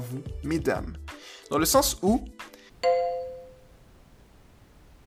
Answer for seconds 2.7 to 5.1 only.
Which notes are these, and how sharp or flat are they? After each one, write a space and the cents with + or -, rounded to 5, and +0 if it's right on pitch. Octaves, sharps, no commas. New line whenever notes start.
C5 -30 F5 +0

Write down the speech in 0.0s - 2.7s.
vous, mesdames. Dans le sens où,